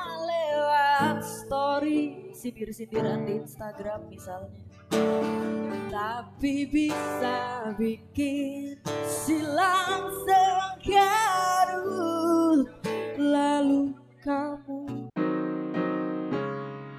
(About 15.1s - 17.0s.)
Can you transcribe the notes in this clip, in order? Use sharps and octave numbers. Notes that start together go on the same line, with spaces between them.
D#3 F#3 C4 D#4
D#3 F#3 C4 D#4
C#3 G#3 C#4